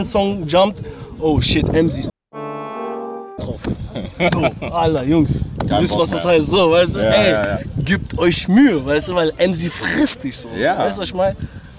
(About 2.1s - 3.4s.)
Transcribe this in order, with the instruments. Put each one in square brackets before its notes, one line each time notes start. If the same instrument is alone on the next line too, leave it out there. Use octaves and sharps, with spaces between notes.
[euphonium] C#2 [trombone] D3 [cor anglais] A3
[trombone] A#3 [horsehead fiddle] G4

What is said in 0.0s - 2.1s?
Song jumpt, oh shit, Emsi ist